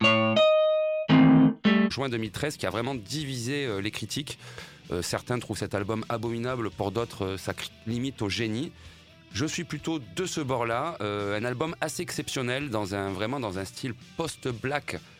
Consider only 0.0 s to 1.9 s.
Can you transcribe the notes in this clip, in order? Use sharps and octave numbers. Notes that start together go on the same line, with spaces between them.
A2 C#5
D#5
D#3 E3 A3 A#3 C4
G3 A3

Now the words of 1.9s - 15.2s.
juin 2013, qui a vraiment divisé euh, les critiques. Euh, certains trouvent cet album abominable, pour d'autres, ça limite au génie. Je suis plutôt de ce bord-là. Un album assez exceptionnel, dans un, vraiment dans un style post-black,